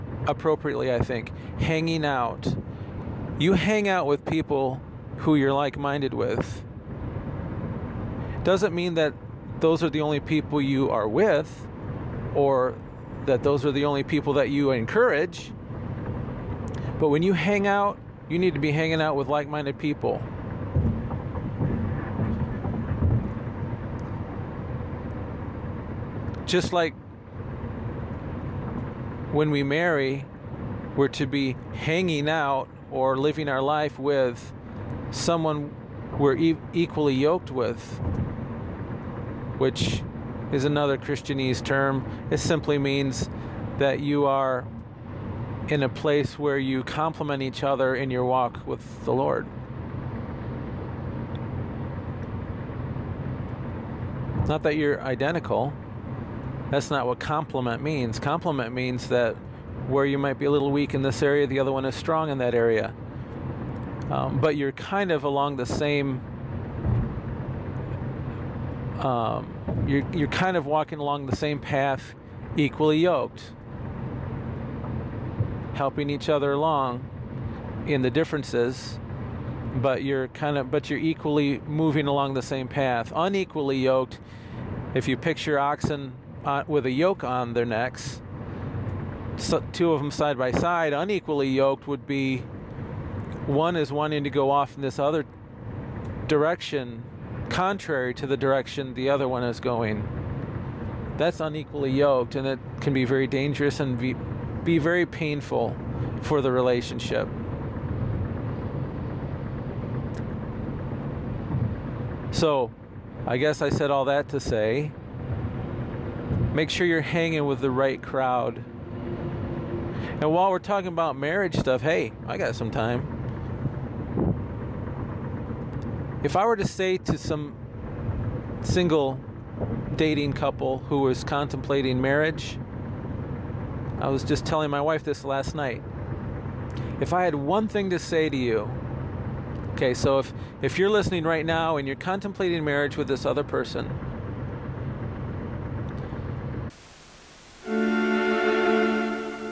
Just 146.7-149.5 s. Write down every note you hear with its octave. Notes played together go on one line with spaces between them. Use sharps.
A3 D4 F4 F#4 A4 F5